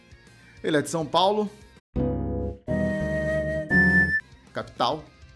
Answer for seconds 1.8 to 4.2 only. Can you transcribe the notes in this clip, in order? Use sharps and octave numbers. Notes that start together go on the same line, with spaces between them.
C#2 G2 C#3 B3 D#4
E2 B2 D#3 G3 D#5
D2
E2 D3 F3 F#3 C#4 A6